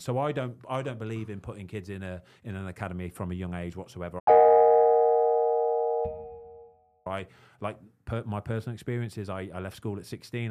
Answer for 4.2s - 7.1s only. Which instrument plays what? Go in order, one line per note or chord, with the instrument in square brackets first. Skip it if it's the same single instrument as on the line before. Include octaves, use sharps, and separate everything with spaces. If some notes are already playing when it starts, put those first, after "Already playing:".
[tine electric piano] A#4 D#5 F#5 G#5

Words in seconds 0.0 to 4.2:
So I don't I don't believe in putting kids in a in an academy from a young age whatsoever.